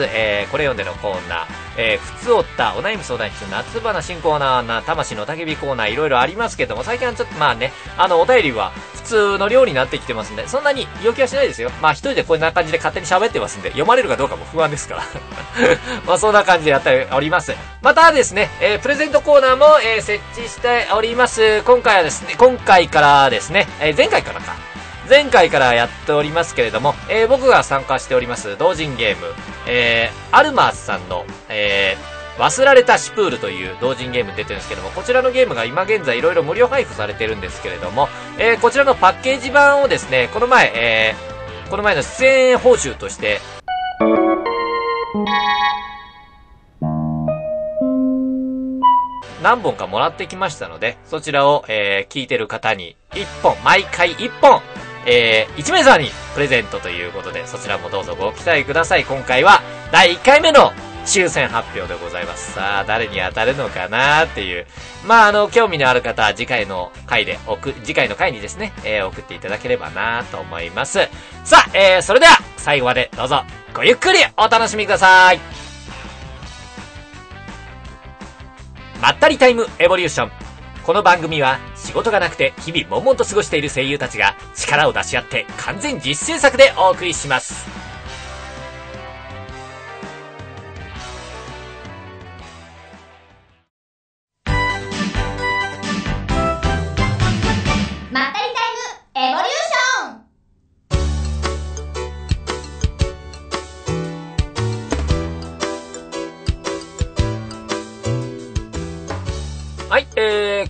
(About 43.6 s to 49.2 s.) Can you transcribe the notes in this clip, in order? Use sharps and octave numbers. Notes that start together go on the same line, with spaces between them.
F#5
A3 E4 C#5 D5
E4 F#4 C#5
A#4 C6
G#3
G#5 B5 C#6 A#6
D#2
D#5
C4
B5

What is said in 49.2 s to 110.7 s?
何本かもらってきましたので、そちらを、えー、聞いてる方に1本、毎回1本、えー、1名様にプレゼントということで、そちらもどうぞご期待ください。今回は第1回目の 抽選発表でございます。さあ、誰に当たるのかなっていう。まあ、あの、興味のある方は次回の回で送、次回の回にですね、えー、送っていただければなと思います。さあ、えー、それでは、最後までどうぞ、ごゆっくりお楽しみください。まったりタイムエボリューション。この番組は仕事がなくて日々悶々と過ごしている声優たちが力を出し合って完全実践作でお送りします。